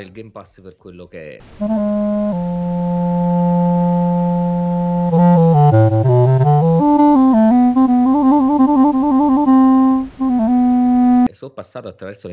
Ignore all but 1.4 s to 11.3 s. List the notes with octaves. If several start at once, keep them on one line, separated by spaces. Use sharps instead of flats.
G#3
A3
G#3
F3
E3
F3
E3
D3
A2
A2
C3
B2
C3
C3
D3
E3
D4
D4
C4
A3
B3
C4
B3
C4
D4
C4
D4
C4
D4
C4
D4
C4
D4
C4
D4
C4
D4
C4
D4
C4
C4
B3
A3
B3